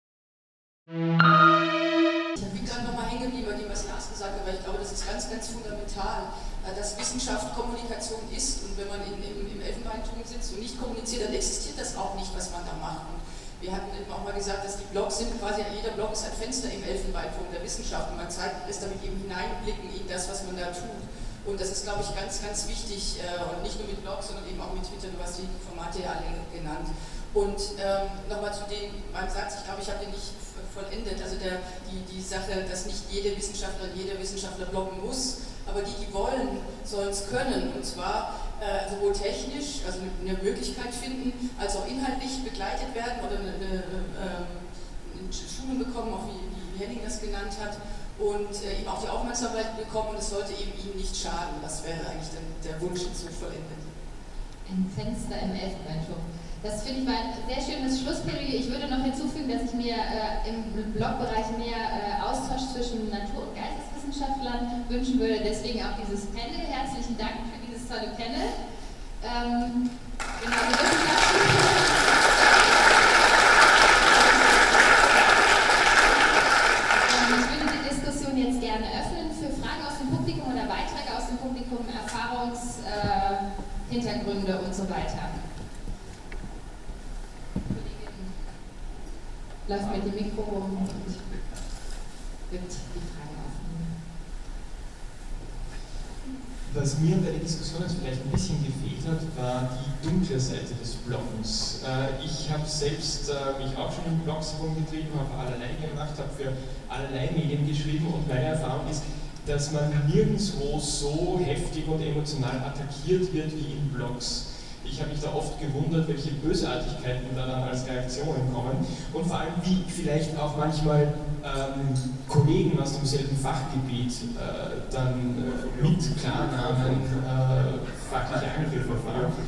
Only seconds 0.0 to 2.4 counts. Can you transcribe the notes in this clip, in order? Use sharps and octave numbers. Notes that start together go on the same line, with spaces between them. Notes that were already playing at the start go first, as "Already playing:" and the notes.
E3
E4 D#5 D#6 F6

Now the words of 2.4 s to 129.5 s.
Ich bin gerade nochmal hängen geblieben bei dem, was Lars gesagt hat, weil ich glaube, das ist ganz, ganz fundamental, äh, dass Wissenschaft Kommunikation ist und wenn man in, im, im Elfenbeinturm sitzt und nicht kommuniziert, dann existiert das auch nicht, was man da macht. Und wir hatten eben auch mal gesagt, dass die Blogs sind quasi, jeder Blog ist ein Fenster im Elfenbeinturm der Wissenschaft und man zeigt, lässt damit eben hineinblicken in das, was man da tut. Und das ist, glaube ich, ganz, ganz wichtig äh, und nicht nur mit Blogs, sondern eben auch mit Twitter, du hast die Formate ja alle genannt. Und ähm, nochmal zu dem, meinem Satz, ich glaube, ich habe den nicht vollendet, also der, die, die Sache, dass nicht jede Wissenschaftler, jeder Wissenschaftler bloggen muss, aber die, die wollen, sollen es können. Und zwar äh, sowohl technisch, also eine Möglichkeit finden, als auch inhaltlich begleitet werden oder eine, eine, eine Schulung bekommen, auch wie, wie Henning das genannt hat, und äh, eben auch die Aufmerksamkeit bekommen und es sollte eben ihnen nicht schaden. Das wäre eigentlich der, der Wunsch zu vollendet. Ein Fenster im Elfenbeinturm. Das finde ich mal ein sehr schönes Schlussplädoyer. Ich würde noch hinzufügen, dass ich mir äh, im Blogbereich mehr äh, Austausch zwischen Natur- und Geisteswissenschaftlern wünschen würde. Deswegen auch dieses Panel. Herzlichen Dank für dieses tolle Panel. Ähm, genau, ähm, ich würde die Diskussion jetzt gerne öffnen für Fragen aus dem Publikum oder Beiträge aus dem Publikum, Erfahrungshintergründe äh, und so weiter. Läuft mit dem Mikro rum und wird die Frage aufnehmen. Was mir bei der Diskussion jetzt vielleicht ein bisschen gefehlt hat, war die dunkle Seite des Bloggens. Äh, ich habe selbst äh, mich auch schon in Blogs herumgetrieben, habe allerlei gemacht, habe für allerlei Medien geschrieben und meine Erfahrung ist, dass man nirgendwo so heftig und emotional attackiert wird wie in Blogs. Ich habe mich da oft gewundert, welche Bösartigkeiten da dann als Reaktionen kommen und vor allem, wie vielleicht auch manchmal ähm, Kollegen aus demselben Fachgebiet äh, dann äh, mit Klarnamen äh, fachliche Angriffe fahren.